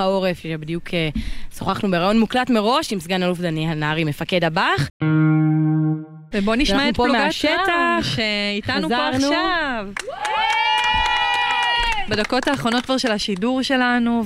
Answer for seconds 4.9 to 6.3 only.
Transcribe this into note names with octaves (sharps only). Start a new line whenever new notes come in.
D#3